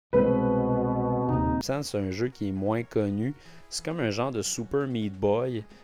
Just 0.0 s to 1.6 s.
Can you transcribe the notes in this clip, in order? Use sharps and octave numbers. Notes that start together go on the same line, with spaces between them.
C2 B2 G#3 C4 B4
D#1 D#2 C3 D#4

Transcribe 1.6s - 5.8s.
Sand, c'est un jeu qui est moins connu. C'est comme un genre de Super Meat Boy